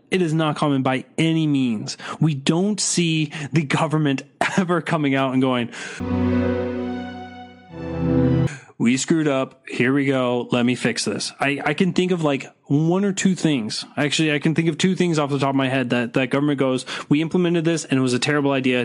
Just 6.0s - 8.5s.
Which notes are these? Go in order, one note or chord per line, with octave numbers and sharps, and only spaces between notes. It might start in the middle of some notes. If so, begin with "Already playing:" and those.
Already playing: F#2 F#3 B3
C5
F#5
E2 C3 E3 A5
B5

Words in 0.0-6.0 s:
It is not common by any means. We don't see the government ever coming out and going,